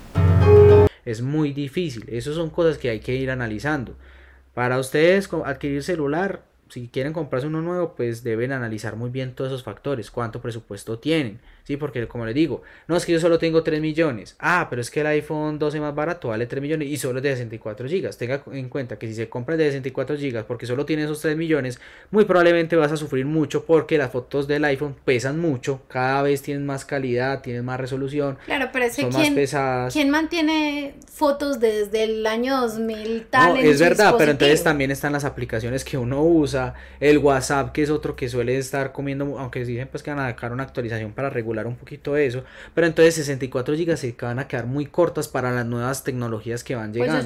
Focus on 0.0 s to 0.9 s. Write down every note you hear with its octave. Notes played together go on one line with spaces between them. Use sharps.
F#2 A2 E3
A#2
G#4 C5 G#5 C#6
C#2
C4 D#4 C5 C#5 D#5 A5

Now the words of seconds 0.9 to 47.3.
es muy difícil. Esas son cosas que hay que ir analizando. Para ustedes adquirir celular, si quieren comprarse uno nuevo, pues deben analizar muy bien todos esos factores, cuánto presupuesto tienen, ¿sí? Porque como les digo, no es que yo solo tengo 3 millones, ah, pero es que el iPhone 12 más barato vale 3 millones y solo es de 64 gigas. Tenga en cuenta que si se compra de 64 gigas porque solo tiene esos 3 millones, muy probablemente vas a sufrir mucho porque las fotos del iPhone pesan mucho, cada vez tienen más calidad, tienen más resolución, Claro, pero es que son ¿quién, más pesadas. ¿quién mantiene fotos desde el año 2000 tal? No, en es verdad, pero entonces también están las aplicaciones que uno usa, el WhatsApp que es otro que suele estar comiendo, aunque dicen pues que van a sacar una actualización para regular un poquito eso, pero entonces 64 GB se van a quedar muy cortas para las nuevas tecnologías que van Pues llegando.